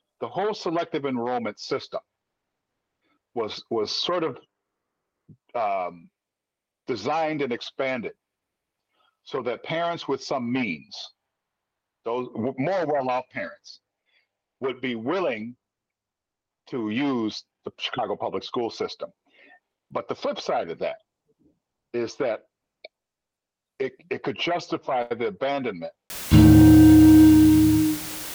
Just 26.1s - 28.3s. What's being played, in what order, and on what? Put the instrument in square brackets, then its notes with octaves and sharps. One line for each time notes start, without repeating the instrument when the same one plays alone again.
[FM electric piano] D#2 A2 E3 [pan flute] D#4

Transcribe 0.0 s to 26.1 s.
the whole selective enrollment system was was sort of um, designed and expanded so that parents with some means those more well-off parents would be willing to use the Chicago public school system. But the flip side of that is that it, it could justify the abandonment,